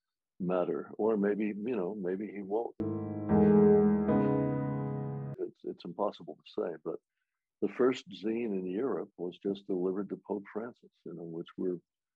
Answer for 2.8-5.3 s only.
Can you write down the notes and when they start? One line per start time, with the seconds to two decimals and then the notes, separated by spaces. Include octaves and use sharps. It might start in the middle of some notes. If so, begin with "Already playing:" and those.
Already playing: G#2 D#3 A3 E4
3.29 E2 D#3 G#3 A3
4.08 C#3 G#3 B3 D#4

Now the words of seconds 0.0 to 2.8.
matter, or maybe you know maybe he won't.